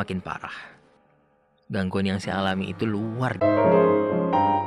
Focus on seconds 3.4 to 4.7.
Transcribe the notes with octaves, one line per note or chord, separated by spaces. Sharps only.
G#2 C5 E5
A#4 C#5
F3 G#3 C#4
G#4 C5
G#2
F3 G#3 C#4
G2 G5 A#5